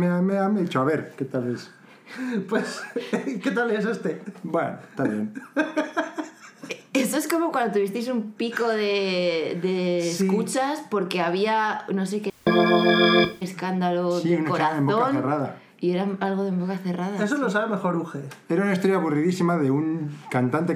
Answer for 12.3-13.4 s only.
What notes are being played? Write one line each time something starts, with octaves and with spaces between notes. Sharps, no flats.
F3 A3 F4 D6 G#6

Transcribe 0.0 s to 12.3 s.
EAM, EAM, he dicho, a ver, ¿qué tal es? Pues, ¿qué tal es este? Bueno, está bien. Eso es como cuando tuvisteis un pico de, de Sí. escuchas porque había no sé qué